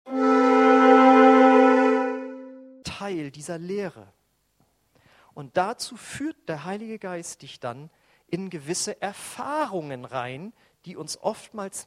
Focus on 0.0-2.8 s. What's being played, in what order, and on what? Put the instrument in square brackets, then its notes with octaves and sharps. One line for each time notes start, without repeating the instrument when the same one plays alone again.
[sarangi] C4 [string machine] A4 B4